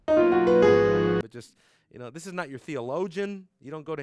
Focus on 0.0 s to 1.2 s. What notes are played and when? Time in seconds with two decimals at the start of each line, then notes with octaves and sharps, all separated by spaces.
0.08 D#4
0.17 B2 F#3 A#3 F4
0.32 F#4
0.47 B4
0.62 G#1 G#2 F3 B3 F#4 G#4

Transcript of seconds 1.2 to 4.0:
but just you know, this is not your theologian. You don't go to